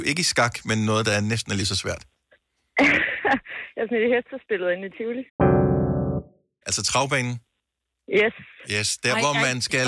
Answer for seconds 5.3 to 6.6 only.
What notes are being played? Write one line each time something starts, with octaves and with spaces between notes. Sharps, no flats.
C2 F2 D3 F#3 G5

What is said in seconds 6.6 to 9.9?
Altså travbanen. Yes. Yes, der hvor man skal...